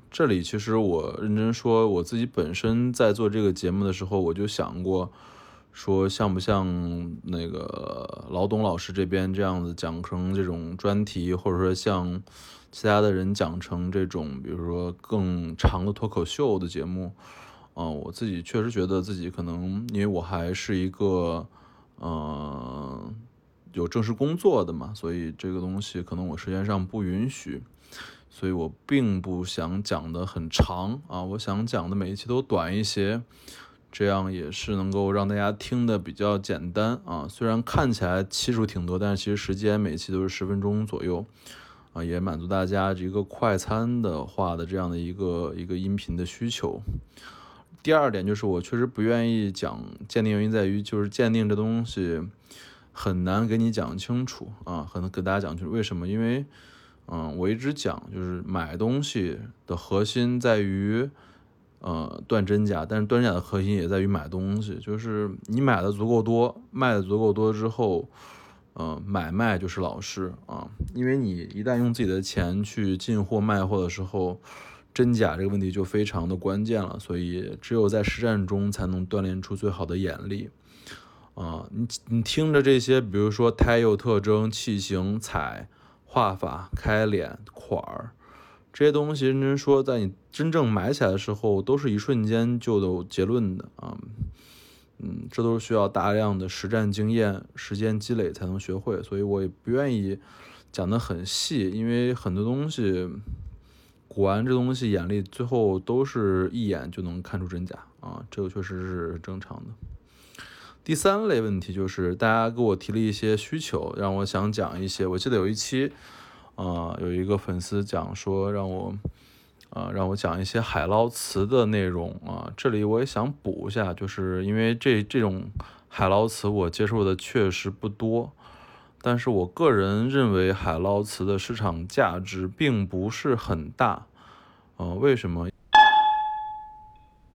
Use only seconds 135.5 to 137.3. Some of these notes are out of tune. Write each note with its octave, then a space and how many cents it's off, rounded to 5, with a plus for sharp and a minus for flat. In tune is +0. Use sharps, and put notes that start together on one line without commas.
A5 -45